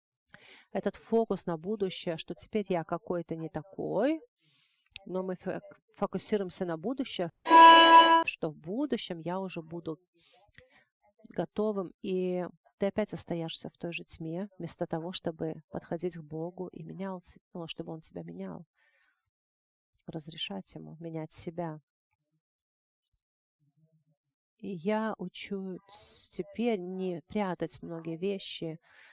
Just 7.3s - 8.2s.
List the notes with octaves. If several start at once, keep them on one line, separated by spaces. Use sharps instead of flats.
E4 B5